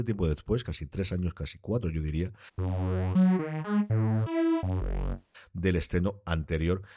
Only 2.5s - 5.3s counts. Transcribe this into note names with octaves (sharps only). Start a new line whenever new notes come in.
F#2
F#3
D#3
G#3
A2
E4
F#2
F#1